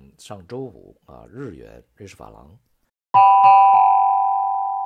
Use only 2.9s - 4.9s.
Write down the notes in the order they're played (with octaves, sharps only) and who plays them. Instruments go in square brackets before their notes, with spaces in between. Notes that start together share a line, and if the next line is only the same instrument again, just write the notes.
[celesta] G5 B5
G5 B5
F#5 A5